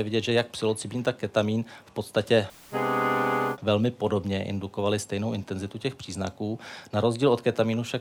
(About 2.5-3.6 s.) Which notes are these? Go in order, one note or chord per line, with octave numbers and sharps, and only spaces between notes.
C3 G#3 B3 D4 G#4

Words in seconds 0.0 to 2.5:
je vidět, že jak psilocybin, tak ketamín v podstatě